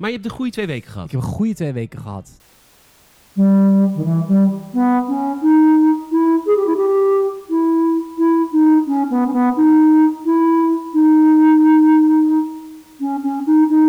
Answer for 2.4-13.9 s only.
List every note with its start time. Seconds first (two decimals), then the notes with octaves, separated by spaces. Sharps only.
3.36 G3
3.95 D#3
4.04 E3
4.28 G3
4.73 B3
5.08 C#4
5.41 D#4
6.11 E4
6.46 G#4
6.56 G4
6.66 E4
6.76 G4
7.49 E4
8.17 E4
8.52 D#4
8.87 C#4
9.10 B3
9.26 C#4
9.33 B3
9.56 D#4
10.25 E4
10.93 D#4
13.00 C#4
13.23 C#4
13.46 D#4
13.69 D#4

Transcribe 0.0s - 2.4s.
maar je hebt een goede twee weken Ik gehad. heb een goede twee weken gehad.